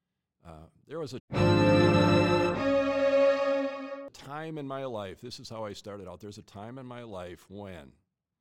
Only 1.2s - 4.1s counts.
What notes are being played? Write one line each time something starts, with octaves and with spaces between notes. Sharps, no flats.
G#1 F#2 F3 D4 E6
C#4 C#5 D#5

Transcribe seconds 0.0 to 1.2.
Uh, there was a